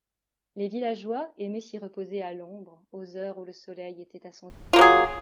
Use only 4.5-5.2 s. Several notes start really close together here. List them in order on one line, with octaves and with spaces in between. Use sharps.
F4 A#3 F#3 G#4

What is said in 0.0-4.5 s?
Les villageois aimaient s'y reposer à l'ombre, aux heures où le soleil était à son